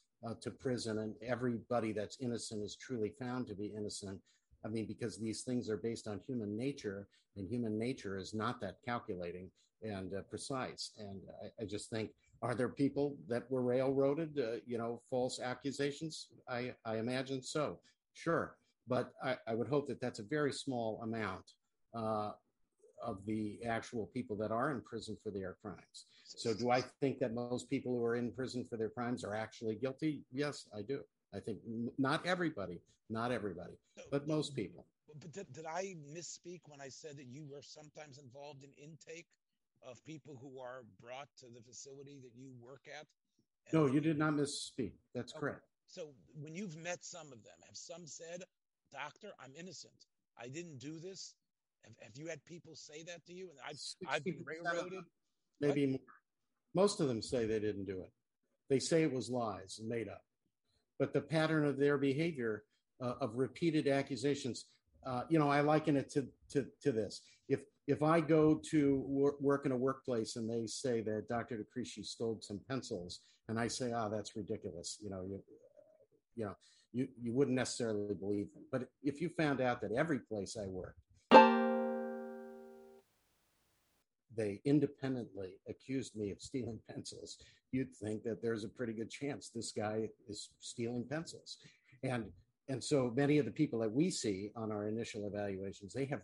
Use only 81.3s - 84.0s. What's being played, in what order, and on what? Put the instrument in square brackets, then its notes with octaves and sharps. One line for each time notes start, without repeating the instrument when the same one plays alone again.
[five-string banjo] A#3 G4 C5 A5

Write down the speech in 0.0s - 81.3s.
uh, to prison and everybody that's innocent is truly found to be innocent. I mean, because these things are based on human nature, and human nature is not that calculating and uh, precise. And I, I, just think, are there people that were railroaded? Uh, you know, false accusations? I, I imagine so. Sure, but I, I, would hope that that's a very small amount uh, of the actual people that are in prison for their crimes. So, do I think that most people who are in prison for their crimes are actually guilty? Yes, I do. I think not everybody, not everybody, but most people. But did, did I misspeak when I said that you were sometimes involved in intake of people who are brought to the facility that you work at? no, you did not misspeak. That's okay. correct. So, when you've met some of them, have some said, Doctor, I'm innocent. I didn't do this. Have, have you had people say that to you? And I've, I've been railroaded. Maybe more. most of them say they didn't do it. They say it was lies and made up. But the pattern of their behavior uh, of repeated accusations, uh, you know, I liken it to, to, to this. If if I go to wor- work in a workplace and they say that Dr. DeCrisci stole some pencils, and I say, "Ah, oh, that's ridiculous," you know, you, you know, you you wouldn't necessarily believe them. But if you found out that every place I worked